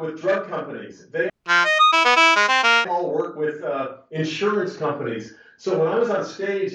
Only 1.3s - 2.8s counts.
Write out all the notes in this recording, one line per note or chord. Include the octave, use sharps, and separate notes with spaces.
F3
D#5
D#6
E4
B3
E4
G#3
C4
A#3